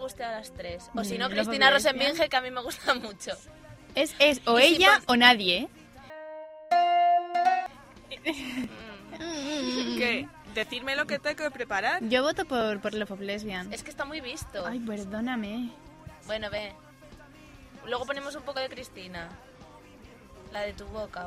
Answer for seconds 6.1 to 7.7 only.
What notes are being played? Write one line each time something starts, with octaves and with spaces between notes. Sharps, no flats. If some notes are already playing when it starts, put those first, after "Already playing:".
Already playing: D#4
F4
F4
F#4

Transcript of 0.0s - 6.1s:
guste a las tres. O si no, Mm, Cristina of Lesbian. Rosenbinge, que a mí me gusta mucho. Es, es o si ella o nadie,